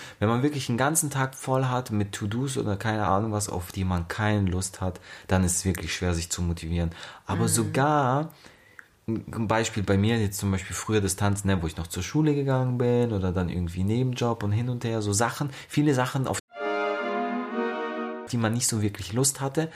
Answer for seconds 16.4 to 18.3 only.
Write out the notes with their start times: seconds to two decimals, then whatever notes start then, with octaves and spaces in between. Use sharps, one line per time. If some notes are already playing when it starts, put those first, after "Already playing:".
16.57 G#3 D#4 G#4 D5 F5
17.05 G#3 B3 F4
17.52 A#3 D#4 F#4 A#4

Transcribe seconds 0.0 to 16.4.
Wenn man wirklich einen ganzen Tag voll hat mit To-Dos oder keine Ahnung was, auf die man keine Lust hat, dann ist es wirklich schwer, sich zu motivieren. Aber mhm. sogar, ein Beispiel bei mir jetzt zum Beispiel früher Distanz, ne, wo ich noch zur Schule gegangen bin oder dann irgendwie Nebenjob und hin und her, so Sachen, viele Sachen, auf